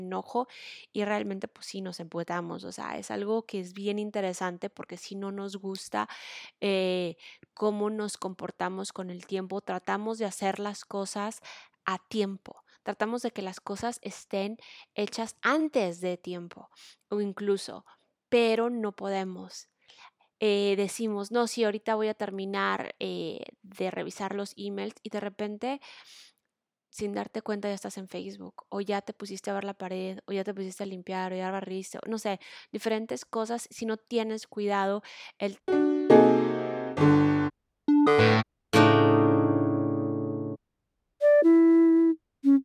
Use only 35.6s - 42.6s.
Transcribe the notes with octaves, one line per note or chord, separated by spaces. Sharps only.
D4 F#4
C3 A#3 D#4 F#4 G#4 A4
G1 D3
D4
D3 D#6
A2 B4
A2 C#3 D4 D#4
D5
E4
C#4